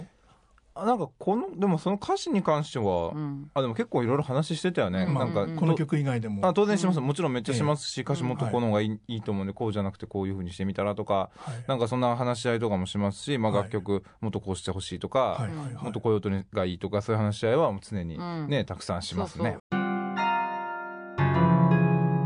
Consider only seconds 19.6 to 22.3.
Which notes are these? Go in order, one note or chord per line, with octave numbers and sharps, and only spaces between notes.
G3 C4 F4 F#5
D#5 F5 A#5 F6 A6
F#2 C#3 C#4 F4 A5 G6
E3 F3 C#4 B5
G#4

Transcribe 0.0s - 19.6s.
あなんかこのでもその歌詞に関しては、うん。あでも結構いろいろ話してたよね、うん。なんか、うんこの曲以外でも。あ当然します、うん。もちろんめっちゃしますし、歌詞もっとこの方がいい,、い、いと思うんでこうじゃなくてこういうふうにしてみたらとかはい。なんかそんな話し合いとかもしますし、まあ、はい楽曲もっとこうしてほしいとか、はい。もっとこういう音がいいとかそういう話し合いはもう常にうん。ね、たくさんしますね。